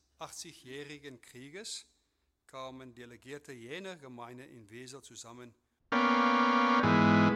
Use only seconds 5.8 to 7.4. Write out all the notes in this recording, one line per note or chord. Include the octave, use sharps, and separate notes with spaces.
A#3 B3 C#4 D5 F5 G5
G#2 E3 G#3 B3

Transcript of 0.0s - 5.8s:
80-jährigen Krieges, kamen Delegierte jener Gemeinde in Weser zusammen,